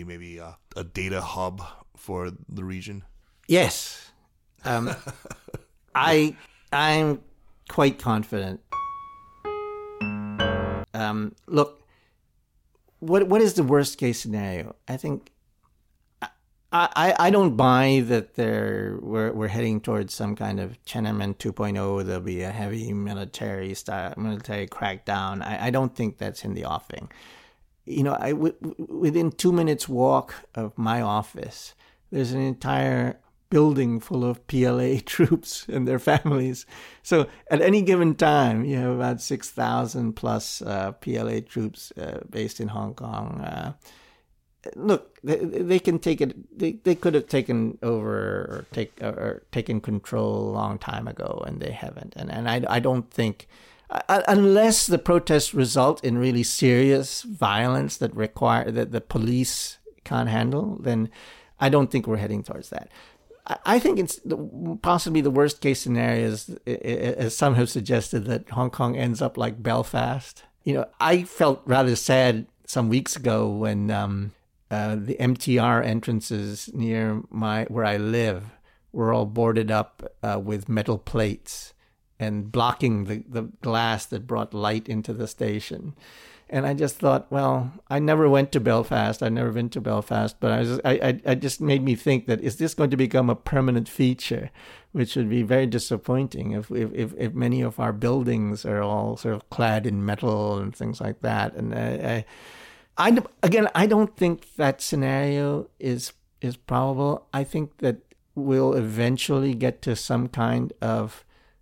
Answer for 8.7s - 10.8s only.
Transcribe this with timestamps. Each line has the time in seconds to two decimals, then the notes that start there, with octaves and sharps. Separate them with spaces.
8.72 C#6
9.45 G#4
10.01 G#2 E7
10.39 F1 G2 A4 C#5 G6 F#7